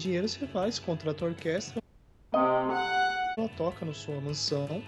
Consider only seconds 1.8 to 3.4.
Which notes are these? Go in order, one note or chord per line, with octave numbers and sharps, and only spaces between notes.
C3 D#5
F#5